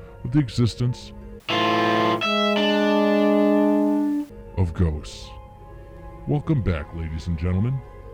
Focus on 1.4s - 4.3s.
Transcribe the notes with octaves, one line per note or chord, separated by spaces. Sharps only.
A2 E3 F4
G#3 E5
D4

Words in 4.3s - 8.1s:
of ghosts. Welcome back, ladies and gentlemen,